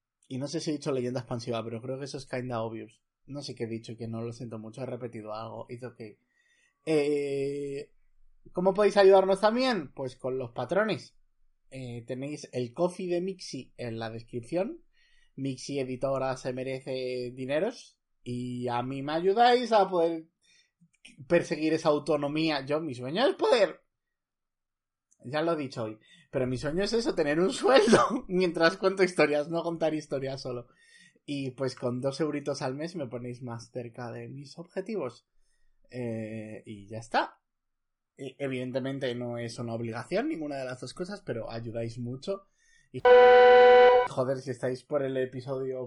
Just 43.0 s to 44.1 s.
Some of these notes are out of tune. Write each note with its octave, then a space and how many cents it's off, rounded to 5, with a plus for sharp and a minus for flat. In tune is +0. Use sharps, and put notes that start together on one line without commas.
B4 +0 F#5 +25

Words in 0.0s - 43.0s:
Y no sé si he dicho leyenda expansiva, pero creo que eso es kinda obvious. No sé qué he dicho, que no lo siento mucho, he repetido algo. It's okay. Eh, ¿Cómo podéis ayudarnos también? Pues con los patrones. Eh, tenéis el coffee de Mixi en la descripción. Mixi Editora se merece dineros. Y a mí me ayudáis a poder perseguir esa autonomía. Yo, mi sueño es poder. Ya lo he dicho hoy. Pero mi sueño es eso, tener un sueldo mientras cuento historias, no contar historias solo. Y pues con dos euritos al mes me ponéis más cerca de mis objetivos. Eh, y ya está. E- Evidentemente no es una obligación ninguna de las dos cosas, pero ayudáis mucho. Y